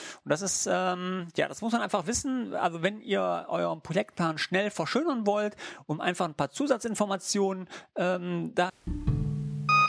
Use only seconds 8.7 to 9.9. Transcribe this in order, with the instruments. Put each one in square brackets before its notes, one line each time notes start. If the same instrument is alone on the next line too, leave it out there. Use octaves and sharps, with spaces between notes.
[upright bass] D4 D#4
D3 G#3
[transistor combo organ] D#6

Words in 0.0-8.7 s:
Und das ist, ähm, ja, das muss man einfach wissen. Also wenn ihr euren Projektplan schnell verschönern wollt, um einfach ein paar Zusatzinformationen ähm, da